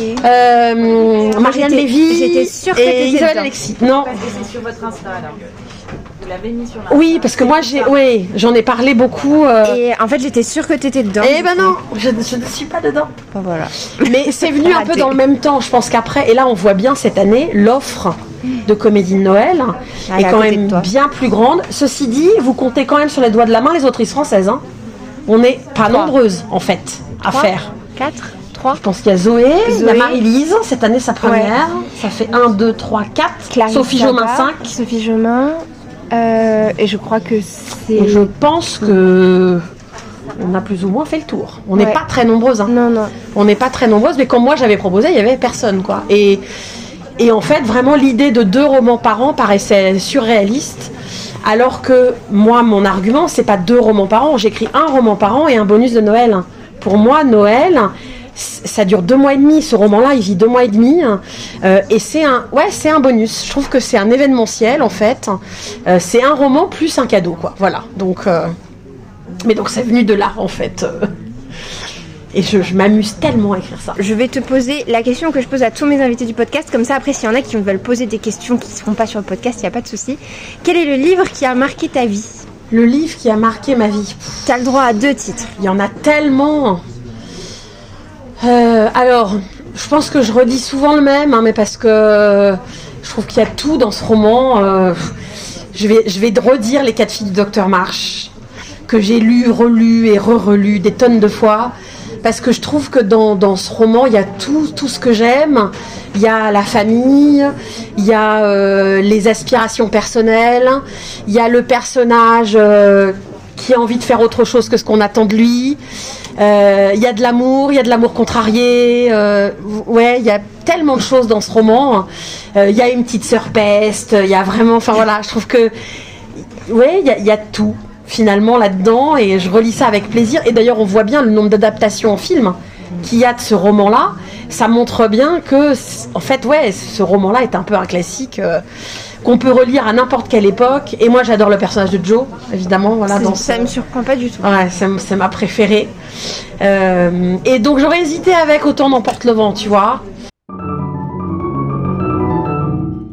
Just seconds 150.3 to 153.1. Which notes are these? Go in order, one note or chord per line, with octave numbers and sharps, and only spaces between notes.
F#2 D6
E6
D3 D6
F#2 B5
C#3 A5
F#2 B5
D6
E3 C#6
C#2 C#6
C#3 C#6
F#1 D6
F#2 D6
B1 E6
D6
B2
B5
E2 A5
D3 E6
B1 D6
A2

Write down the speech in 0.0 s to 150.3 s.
euh, Marianne Lévy j'étais sûre que et t'étais Isabelle dedans. Alexis. Non, Parce que c'est sur votre Insta alors. Vous l'avez mis sur l'Insta. oui, parce que moi j'ai, oui, j'en ai parlé beaucoup. euh, Et en fait, j'étais sûre que t'étais dedans. Eh ben non, je, je ne suis pas dedans. Voilà. Mais c'est venu un peu Raté. dans le même temps. Je pense qu'après, et là on voit bien cette année, l'offre de comédie de Noël Elle est est à quand côté de même toi. bien plus grande. Ceci dit, vous comptez quand même sur les doigts de la main les autrices françaises. hein. On n'est pas Trois. nombreuses en fait à Trois faire. 4 3 Je pense qu'il y a Zoé, il y a Zoé. Marie-Lise, cette année sa première. Ça fait 1, 2, 3, 4. Sophie Jomain 5. Sophie Jomain. Euh, et je crois que c'est. Je pense que on a plus ou moins fait le tour. On n'est Ouais. pas très nombreuses. hein. Non, non. On n'est pas très nombreuses, mais comme moi j'avais proposé, il y avait personne quoi. Et, et en fait, vraiment l'idée de deux romans par an paraissait surréaliste. Alors que moi, mon argument, c'est pas deux romans par an. J'écris un roman par an et un bonus de Noël. Pour moi, Noël, ça dure deux mois et demi. Ce roman-là, il vit deux mois et demi. Euh, et c'est un, ouais, c'est un bonus. Je trouve que c'est un événementiel en fait. Euh, c'est un roman plus un cadeau, quoi. Voilà. Donc, euh, mais donc c'est venu de là en fait. Et je, je m'amuse tellement à écrire ça. Je vais te poser la question que je pose à tous mes invités du podcast. Comme ça, après, s'il y en a qui veulent poser des questions qui ne seront pas sur le podcast, il n'y a pas de souci. Quel est le livre qui a marqué ta vie? Le livre qui a marqué ma vie. Tu as le droit à deux titres. Il y en a tellement. Euh, alors, je pense que je redis souvent le même, hein, mais parce que je trouve qu'il y a tout dans ce roman. euh, je, vais, je vais redire Les quatre filles du docteur March, que j'ai lu, relu et re-relu des tonnes de fois. Parce que je trouve que dans, dans ce roman, il y a tout, tout ce que j'aime. Il y a la famille, il y a euh, les aspirations personnelles, il y a le personnage euh, qui a envie de faire autre chose que ce qu'on attend de lui. Euh, Il y a de l'amour, il y a de l'amour contrarié. euh, ouais, il y a tellement de choses dans ce roman. Euh, Il y a une petite sœur peste. Il y a vraiment, enfin voilà, je trouve que ouais, il y, a- il y a tout finalement là-dedans et je relis ça avec plaisir. Et d'ailleurs, on voit bien le nombre d'adaptations en film qu'il y a de ce roman-là. Ça montre bien que, en fait, ouais, ce roman-là est un peu un classique euh, qu'on peut relire à n'importe quelle époque. Et moi, j'adore le personnage de Joe, évidemment. Voilà, dans ça ce- me surprend pas du tout. Ouais, c'est ma préférée. Euh, et donc j'aurais hésité avec Autant n'emporte le vent, tu vois.